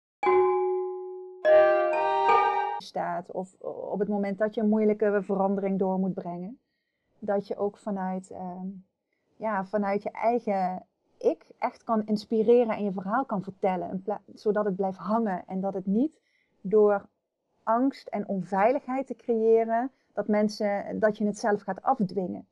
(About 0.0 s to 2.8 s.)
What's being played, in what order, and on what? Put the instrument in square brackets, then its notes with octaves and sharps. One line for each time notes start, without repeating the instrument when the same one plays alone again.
[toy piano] F#4 G#5
[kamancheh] F4 G4 [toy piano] D#5
[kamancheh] G4 A#5 [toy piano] A5
[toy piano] A4 G#5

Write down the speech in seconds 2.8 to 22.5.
staat, of op het moment dat je een moeilijke verandering door moet brengen, dat je ook vanuit, um, ja, vanuit je eigen ik echt kan inspireren en je verhaal kan vertellen, zodat het blijft hangen en dat het niet door angst en onveiligheid te creëren, dat mensen, dat je het zelf gaat afdwingen.